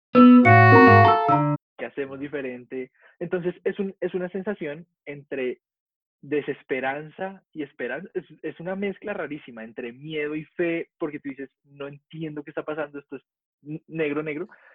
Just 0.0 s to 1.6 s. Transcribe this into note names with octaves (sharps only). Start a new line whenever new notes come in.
B3 B4 E6
A2 F#4 F5 C#7
C4 A#4 A#5
G#2 F5
A4 A#5 E6
D3 A#5 E6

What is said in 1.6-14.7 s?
¿qué hacemos diferente? Entonces es, un, es una sensación entre desesperanza y esperanza. Es, es, una mezcla rarísima entre miedo y fe, porque tú dices, no entiendo qué está pasando, esto es negro, negro,